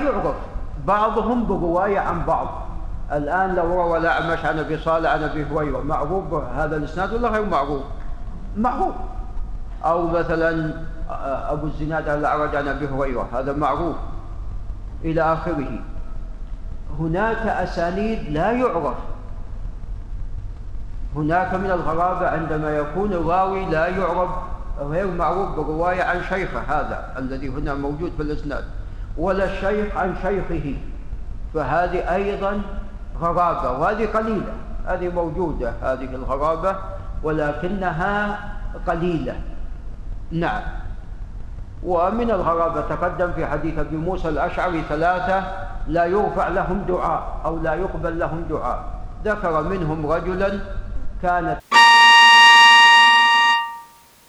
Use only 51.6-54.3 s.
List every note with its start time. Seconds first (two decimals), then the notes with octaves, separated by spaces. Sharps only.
51.72 A#5 D6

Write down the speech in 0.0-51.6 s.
يعرف. بعضهم برواية عن بعض. الآن لو روى الأعمش عن أبي صالح عن أبي هريرة معروف هذا الإسناد ولا غير معروف؟ معروف. أو مثلا أبو الزناد الأعرج عن أبي هريرة هذا معروف. إلى آخره. هناك أسانيد لا يعرف. هناك من الغرابة عندما يكون الراوي لا يعرف غير معروف برواية عن شيخه هذا الذي هنا موجود في الإسناد ولا الشيخ عن شيخه. فهذه أيضا غرابة وهذه قليلة. هذه موجودة هذه الغرابة ولكنها قليلة. نعم. ومن الغرابة تقدم في حديث أبي موسى الأشعري ثلاثة لا يرفع لهم دعاء أو لا يقبل لهم دعاء. ذكر منهم رجلا كانت